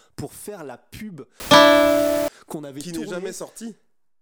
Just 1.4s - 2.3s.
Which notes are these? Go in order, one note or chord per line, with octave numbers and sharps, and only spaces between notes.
D4 E4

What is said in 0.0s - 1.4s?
pour faire la pub